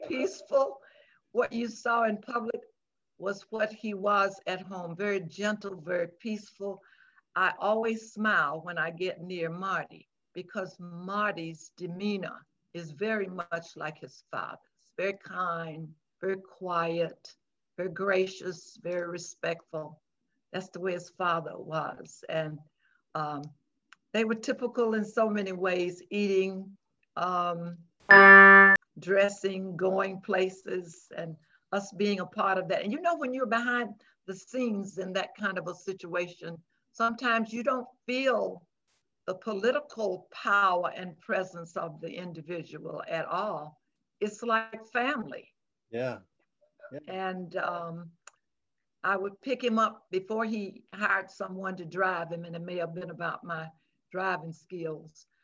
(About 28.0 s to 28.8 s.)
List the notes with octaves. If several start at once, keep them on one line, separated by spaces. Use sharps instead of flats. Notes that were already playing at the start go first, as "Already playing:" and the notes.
G3 A6